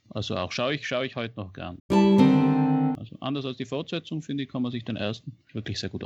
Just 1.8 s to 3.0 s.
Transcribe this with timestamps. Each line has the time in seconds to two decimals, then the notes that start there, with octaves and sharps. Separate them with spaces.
1.90 G3 E4 A5
2.18 D3 D#3 C4